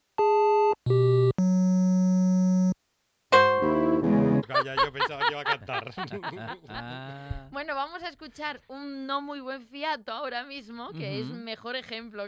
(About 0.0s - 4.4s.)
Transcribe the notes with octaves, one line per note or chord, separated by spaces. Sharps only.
G#4 A5
B2 G4
F#3
G#2 F#4 C5
D#2 E4
E2 C#3 G#3